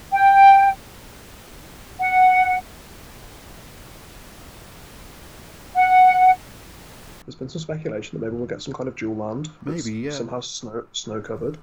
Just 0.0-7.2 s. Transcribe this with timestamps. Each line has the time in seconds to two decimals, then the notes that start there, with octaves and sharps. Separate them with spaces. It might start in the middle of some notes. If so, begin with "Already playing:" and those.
0.13 G5
2.00 F#5
5.75 F#5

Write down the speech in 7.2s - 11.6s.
There's been some speculation that maybe we'll get some kind of dual land. Maybe, yeah. Somehow snow snow covered.